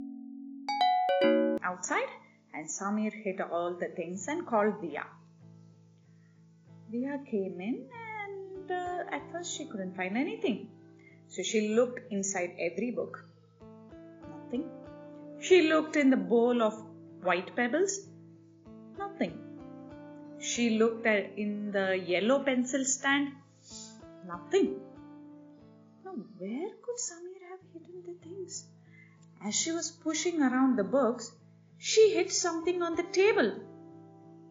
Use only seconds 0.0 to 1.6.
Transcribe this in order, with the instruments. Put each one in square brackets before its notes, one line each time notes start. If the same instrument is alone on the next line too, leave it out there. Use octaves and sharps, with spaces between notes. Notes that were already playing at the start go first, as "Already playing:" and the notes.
Already playing: [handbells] A#3 C#4
G#5
F#5
C#5
A#3 D#4 F#4 C#5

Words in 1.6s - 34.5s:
outside and Samir hid all the things and called Dia. Dia came in and uh, at first she couldn't find anything. So she looked inside every book. Nothing. She looked in the bowl of white pebbles. Nothing. She looked at in the yellow pencil stand. Nothing. Now, where could Samir have hidden the things? As she was pushing around the books, she hit something on the table.